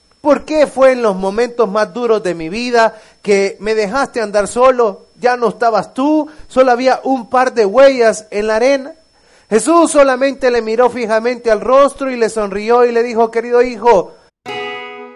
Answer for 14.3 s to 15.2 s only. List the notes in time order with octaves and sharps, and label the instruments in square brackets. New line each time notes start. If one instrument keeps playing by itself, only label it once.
[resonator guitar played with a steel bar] B3 G#4